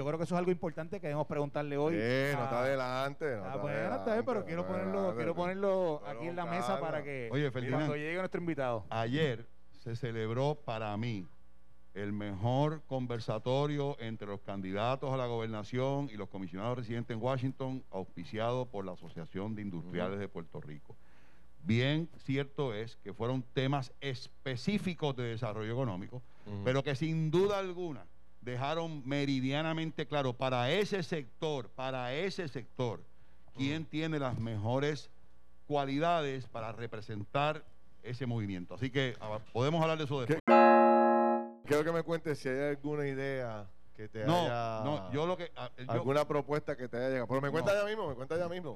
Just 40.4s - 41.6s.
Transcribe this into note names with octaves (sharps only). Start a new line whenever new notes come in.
A#3 F4 C#5 D#5 G#5 E6